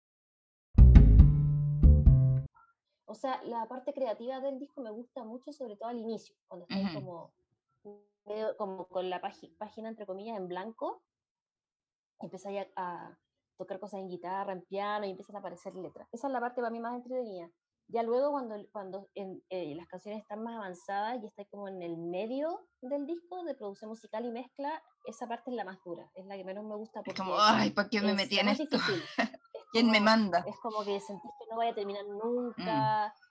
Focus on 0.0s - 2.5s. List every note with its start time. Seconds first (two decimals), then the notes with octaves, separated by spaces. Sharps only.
0.78 B1
0.95 D1 G#1
1.19 D3
1.83 D2
2.06 C3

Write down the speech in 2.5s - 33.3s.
o sea, la parte creativa del disco me gusta mucho, sobre todo al inicio, cuando está como, como con la página, entre comillas, en blanco, empiezas a, tocar cosas en guitarra, en piano, y empiezan a aparecer letras. Esa es la parte para mí más entretenida. Ya luego, cuando, cuando eh, las canciones están más avanzadas y está como en el medio del disco de producción musical y mezcla, esa parte es la más dura, es la que menos me gusta. Porque como, ay, ¿por qué me metí en esto? ¿Quién me manda? Es como que sentís que no vaya a terminar nunca,